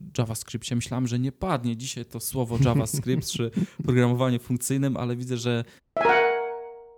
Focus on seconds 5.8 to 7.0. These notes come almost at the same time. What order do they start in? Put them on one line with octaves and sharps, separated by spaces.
E5 G#5 A#4 F#5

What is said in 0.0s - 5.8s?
JavaScriptie. Myślałem, że nie padnie dzisiaj to słowo JavaScript czy programowanie funkcyjnym, ale widzę, że